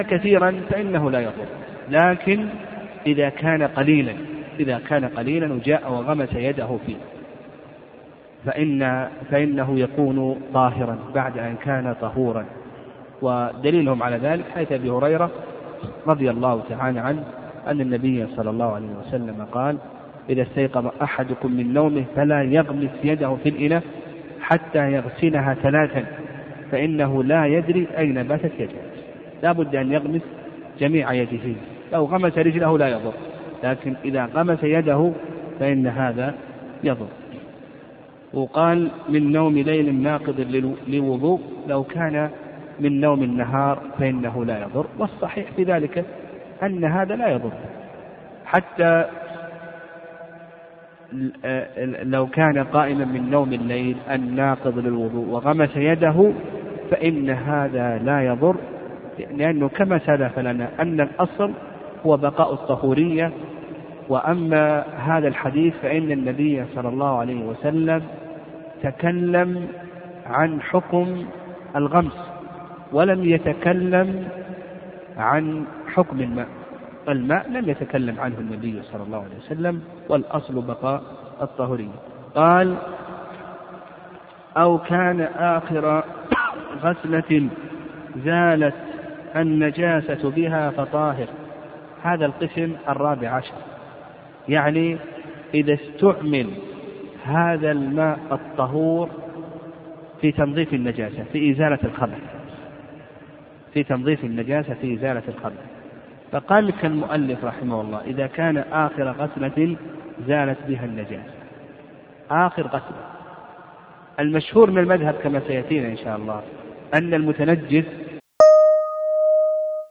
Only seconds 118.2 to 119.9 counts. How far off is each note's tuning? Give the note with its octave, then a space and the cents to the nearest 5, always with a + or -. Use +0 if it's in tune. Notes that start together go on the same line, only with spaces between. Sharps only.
D#5 -5